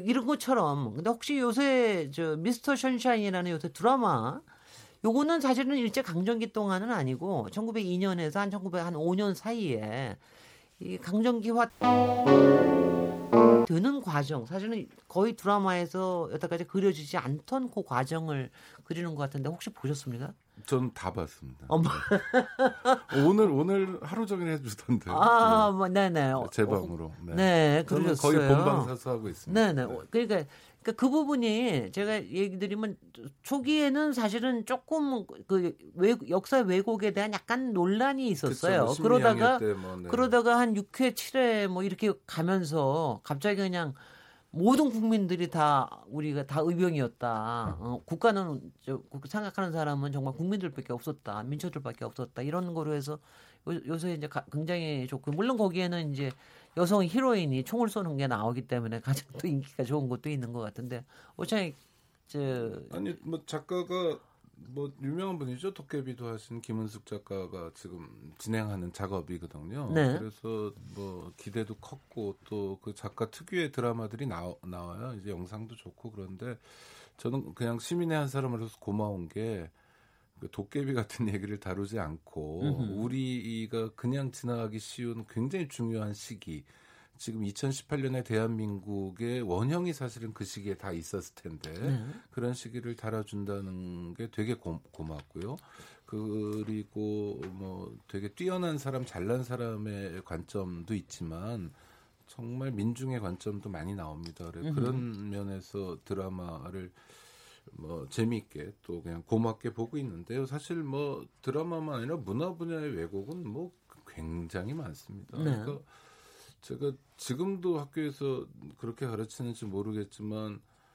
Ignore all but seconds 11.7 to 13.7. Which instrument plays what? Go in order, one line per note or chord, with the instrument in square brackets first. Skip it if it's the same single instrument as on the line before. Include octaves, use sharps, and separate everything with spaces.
[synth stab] G#2 B3
[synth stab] G#2 D4 F#4 [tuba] C#3
[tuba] F2
[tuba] A#2 [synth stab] G#3 A3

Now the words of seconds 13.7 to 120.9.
되는 과정 사실은 거의 드라마에서 여태까지 그려지지 않던 그 과정을 그리는 것 같은데 혹시 보셨습니까? 저는 다 봤습니다. 어, 뭐. 오늘 오늘 하루 종일 해주던데. 아, 네. 뭐, 네네. 제 방으로. 네, 네 그러셨어요. 거의 본방 사수하고 있습니다. 네네. 네. 그러니까 그러니까 그 부분이 제가 얘기 드리면 초기에는 사실은 조금 그 외, 역사 왜곡에 대한 약간 논란이 있었어요. 그쵸, 뭐 그러다가 뭐, 네. 그러다가 한 6회, 7회 뭐 이렇게 가면서 갑자기 그냥 모든 국민들이 다 우리가 다 의병이었다. 어, 국가는 저, 생각하는 사람은 정말 국민들밖에 없었다. 민초들밖에 없었다. 이런 거로 해서 요, 새 이제 가, 굉장히 좋고 물론 거기에는 이제 여성 히로인이 총을 쏘는 게 나오기 때문에 가장 또 인기가 좋은 것도 있는 것 같은데 오창이 저 아니 뭐 작가가 뭐 유명한 분이죠. 도깨비도 하신 김은숙 작가가 지금 진행하는 작업이거든요. 네. 그래서 뭐 기대도 컸고 또그 작가 특유의 드라마들이 나, 나와요. 이제 영상도 좋고 그런데 저는 그냥 시민의 한 사람으로서 고마운 게그 도깨비 같은 얘기를 다루지 않고 음흠. 우리가 그냥 지나가기 쉬운 굉장히 중요한 시기 지금 2018년에 대한민국의 원형이 사실은 그 시기에 다 있었을 텐데 네. 그런 시기를 달아준다는 게 되게 고, 고맙고요. 그리고 뭐 되게 뛰어난 사람, 잘난 사람의 관점도 있지만 정말 민중의 관점도 많이 나옵니다. 그래 그런 면에서 드라마를 뭐 재미있게 또 그냥 고맙게 보고 있는데요. 사실 뭐 드라마만 아니라 문화 분야의 왜곡은 뭐 굉장히 많습니다. 네. 그러니까 제가 지금도 학교에서 그렇게 가르치는지 모르겠지만